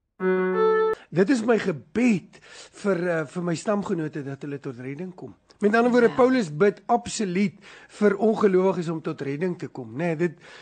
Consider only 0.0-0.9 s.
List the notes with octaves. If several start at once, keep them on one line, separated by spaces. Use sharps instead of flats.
F#3
A4